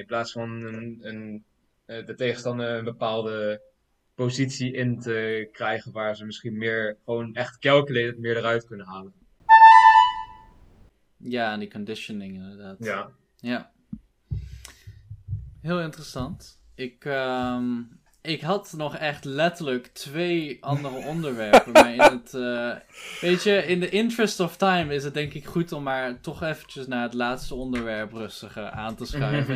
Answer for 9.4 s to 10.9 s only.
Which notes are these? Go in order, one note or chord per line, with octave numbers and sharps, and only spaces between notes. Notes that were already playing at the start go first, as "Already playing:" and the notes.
A5
A5
B5
A5
B5